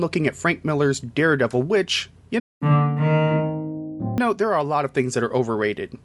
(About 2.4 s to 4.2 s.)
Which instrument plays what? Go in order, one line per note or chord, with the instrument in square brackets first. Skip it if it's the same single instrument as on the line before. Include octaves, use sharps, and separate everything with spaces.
[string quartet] D3 [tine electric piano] F3 A#3 C#4
[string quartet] D#3
[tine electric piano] A3 C4 D#4
A2 F#3 A3 C4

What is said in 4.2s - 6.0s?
know, there are a lot of things that are overrated,